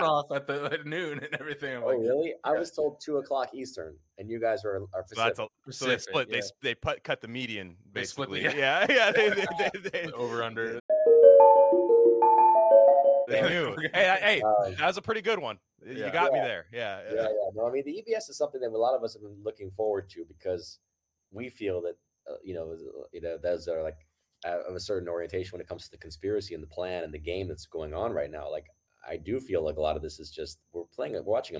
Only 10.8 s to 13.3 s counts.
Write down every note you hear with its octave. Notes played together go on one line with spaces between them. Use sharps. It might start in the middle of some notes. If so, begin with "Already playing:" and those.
D#5
A#4
C#5
A5
C#5
F4
A#4
F4
A5
A5
E5
C#5
F5
C#5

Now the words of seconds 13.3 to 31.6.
they knew. hey, I- hey, Um, that was a pretty good one. You Yeah. got me Yeah. there. Yeah. yeah, yeah. No, I mean the EBS is something that a lot of us have been looking forward to because we feel that uh, you know you know those are like uh, of a certain orientation when it comes to the conspiracy and the plan and the game that's going on right now. Like I do feel like a lot of this is just we're playing we're watching a